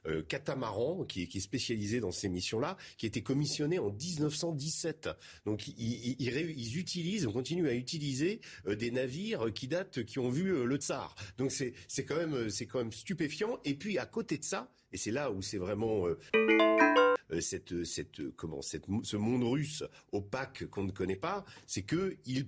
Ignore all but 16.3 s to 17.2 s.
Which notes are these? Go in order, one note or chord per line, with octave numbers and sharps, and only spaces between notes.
A3 A4 D7
E4 A4 C7 D7
E5 C6
D4 B5 G6 A#6 D7
B4 C6 F6